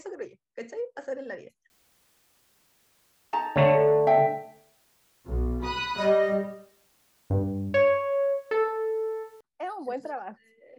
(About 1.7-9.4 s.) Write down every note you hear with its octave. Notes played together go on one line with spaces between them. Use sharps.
D#4 A5 A#5
D3 A3 C#5
A4
E5 G5
B1
B5 D#6 F#6
G3 D#5
G2
C#5
A4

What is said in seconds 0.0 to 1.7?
Eso creo yo, ¿cachai? Hacer en la vida.